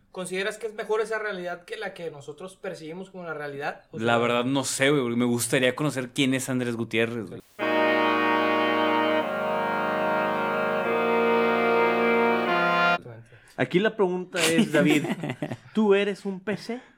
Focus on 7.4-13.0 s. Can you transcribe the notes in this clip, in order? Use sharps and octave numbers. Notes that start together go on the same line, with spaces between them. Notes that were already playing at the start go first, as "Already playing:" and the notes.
A#2 G#3 D#4 F#4
G#2 D#3 F#3 A#3
A#2 F3 A#3 D#4 F#4
F3 G#3 B3 F4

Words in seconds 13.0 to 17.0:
Exactamente. Aquí la pregunta es, David, ¿tú eres un PC